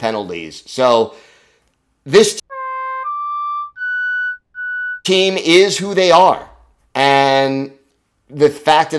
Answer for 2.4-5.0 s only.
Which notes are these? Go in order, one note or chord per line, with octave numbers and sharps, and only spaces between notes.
C5
D6
F#6
F#6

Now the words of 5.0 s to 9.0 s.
team is who they are. And the fact of